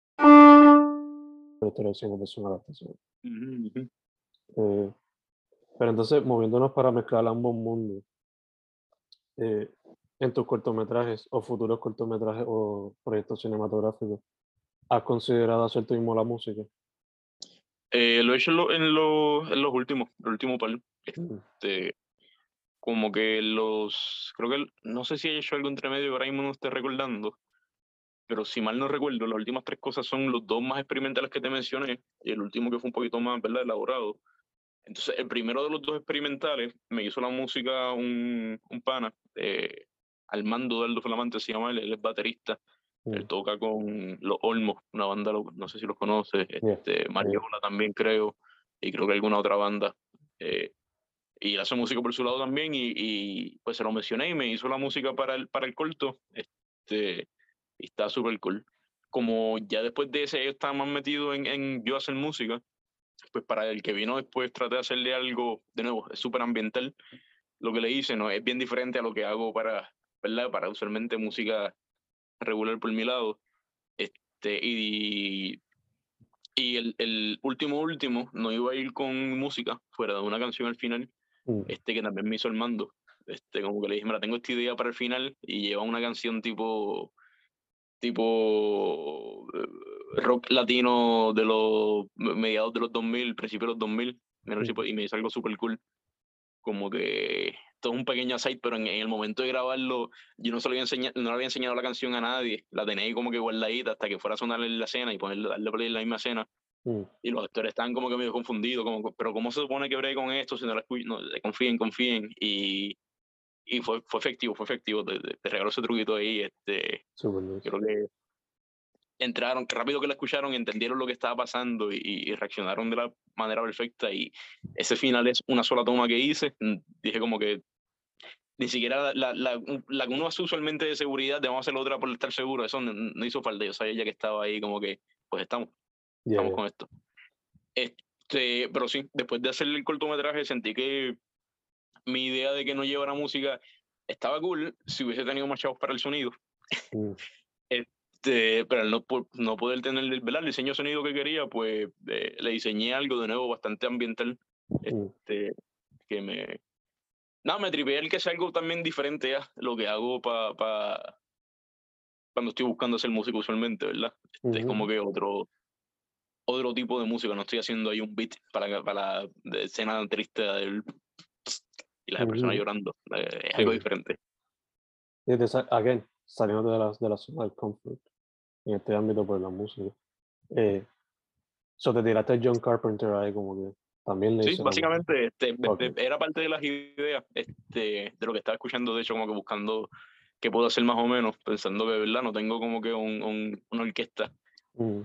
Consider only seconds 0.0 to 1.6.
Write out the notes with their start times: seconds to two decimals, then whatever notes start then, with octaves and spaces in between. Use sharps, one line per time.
0.21 D4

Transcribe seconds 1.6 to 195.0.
la historia del cine pues son adaptaciones. Eh, pero entonces, moviéndonos para mezclar ambos mundos, eh, en tus cortometrajes o futuros cortometrajes o proyectos cinematográficos, ¿has considerado hacer tú mismo la música? Eh, lo he hecho en, los últimos, el último par. Este, como que los, creo que, no sé si he hecho algo entre medio, ahora mismo no estoy recordando, pero si mal no recuerdo, las últimas tres cosas son los dos más experimentales que te mencioné, y el último que fue un poquito más, ¿verdad?, elaborado. Entonces, el primero de los dos experimentales me hizo la música un, un pana, eh, Armando Aldo Flamante se llama, él, él es baterista, él mm. toca con Los Olmos, una banda, no sé si los conoces, este, Mariola también creo, y creo que alguna otra banda. Eh, y hace música por su lado también, y, y, pues se lo mencioné y me hizo la música para el, para el corto. Este, y está súper cool. Como ya después de ese, ellos estaban más metidos en, en yo hacer música, pues para el que vino después traté de hacerle algo, de nuevo, es súper ambiental. Lo que le hice, ¿no? Es bien diferente a lo que hago para, ¿verdad? Para usualmente música regular por mi lado. Este, y, y el, el, último último no iba a ir con música fuera de una canción al final, mm. este que también me hizo el mando. Este, como que le dije, mira, tengo esta idea para el final y lleva una canción tipo tipo eh, rock latino de los mediados de los 2000, principios de los 2000, mm. y me hizo algo súper cool. Como que todo es un pequeño site, pero en, el momento de grabarlo, yo no, se lo había enseñado, no le había enseñado la canción a nadie. La tenía ahí como que guardadita hasta que fuera a sonar en la escena y ponerle, darle play en la misma escena. Mm. Y los actores estaban como que medio confundidos, como, pero ¿cómo se supone que bregue con esto si no la no, confíen, confíen? Y, y fue, fue efectivo, fue efectivo. Te, te, regaló ese truquito ahí. Este, creo que entraron, rápido que la escucharon, entendieron lo que estaba pasando y, reaccionaron de la manera perfecta. Y ese final es una sola toma que hice. Mm, dije como que ni siquiera la, la, la que uno hace usualmente de seguridad, debemos hacer otra por estar seguro. Eso no, hizo falta. Yo sabía ya que estaba ahí como que, pues estamos, estamos con esto. Este, pero sí, después de hacer el cortometraje sentí que mi idea de que no llevara música estaba cool si hubiese tenido más chavos para el sonido. Mm. Este, pero al no, no poder tener el diseño de sonido que quería, pues eh, le diseñé algo de nuevo bastante ambiental. Mm. Este, que me. No, me tripeé el que sea algo también diferente a lo que hago para pa, cuando estoy buscando hacer música usualmente, ¿verdad? Este, es como que otro, otro tipo de música. No estoy haciendo ahí un beat para, para la escena triste del. Y la persona llorando. Es algo diferente. Again, saliendo de la, de la zona del comfort en este ámbito por la música. Eh, so te tiraste John Carpenter ahí como que también le Sí, básicamente este, era parte de las ideas este, de lo que estaba escuchando, de hecho como que buscando qué puedo hacer más o menos, pensando que verdad no tengo como que un, un, una orquesta mm.